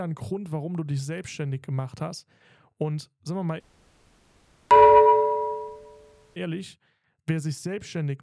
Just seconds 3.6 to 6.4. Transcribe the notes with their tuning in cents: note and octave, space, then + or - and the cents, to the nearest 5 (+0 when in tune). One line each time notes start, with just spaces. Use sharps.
A4 -30 D5 +0 B5 -40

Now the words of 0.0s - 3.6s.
einen Grund, warum du dich selbstständig gemacht hast. Und sagen wir mal